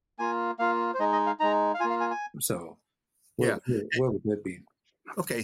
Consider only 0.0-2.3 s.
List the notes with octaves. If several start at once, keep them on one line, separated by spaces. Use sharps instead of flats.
A#3 F4 G#5
A#3 F4 F5
C5
G#3 D#4 D#5
D#5
F5
G#3 D#4 A#5
F5
A#3 F4 G#5
F5
G#5
G#5